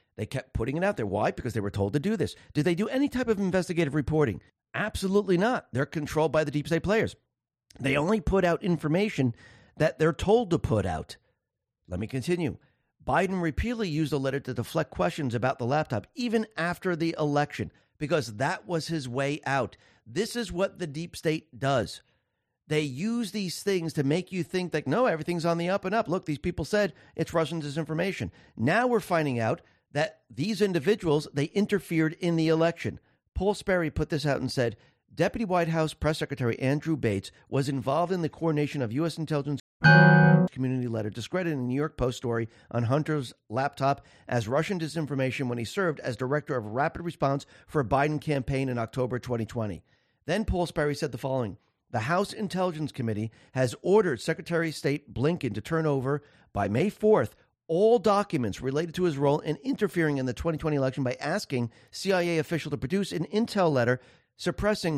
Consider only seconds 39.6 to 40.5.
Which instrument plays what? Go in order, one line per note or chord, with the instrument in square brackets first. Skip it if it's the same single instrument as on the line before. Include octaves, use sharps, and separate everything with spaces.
[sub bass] D#3 [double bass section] F3 F#3 B3 [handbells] G#5 F#6 G6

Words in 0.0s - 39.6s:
They kept putting it out there. Why? Because they were told to do this. Did they do any type of investigative reporting? Absolutely not. They're controlled by the deep state players. They only put out information that they're told to put out. Let me continue. Biden repeatedly used a letter to deflect questions about the laptop, even after the election, because that was his way out. This is what the deep state does. They use these things to make you think that, no, everything's on the up and up. Look, these people said it's Russian disinformation. Now we're finding out that these individuals they interfered in the election. Paul Sperry put this out and said Deputy White House Press Secretary Andrew Bates was involved in the coordination of U.S. intelligence